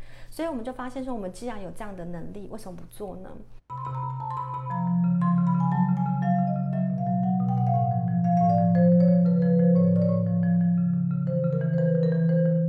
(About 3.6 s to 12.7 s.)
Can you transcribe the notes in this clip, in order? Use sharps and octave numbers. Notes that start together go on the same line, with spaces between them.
C3 B5
C6
C3 B5
A#5
C3
A#5
C3 A5
C6
C3 B5
C3 B5
F3 A#5
F3
C#3
F3 C6
C#3
B5
C#3
G#5
F#3 A5
C#3
G#5
C#3
F#3 F5
C#3
D#5
C#3
F#3 E5
B2
F5
F#3
F#3 F#5
B2
G5
B2 F#5
F5
A2 F#5
F3
F3
F3 F5
A2 F5
D5
F3
F3 C5
F3
C#5
F3
C#3 B4
F3 B4
F3 C5
A2 C#5
A2 D5
C#5
A2
F3
F3
F3
C#3
C#3
C#3
E3 C5
C#3
A#4
E3
C5
E3 B4
E3
A#4
E3
E3 C5
E3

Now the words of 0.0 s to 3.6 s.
所以我们就发现说，我们既然有这样的能力，为什么不做呢？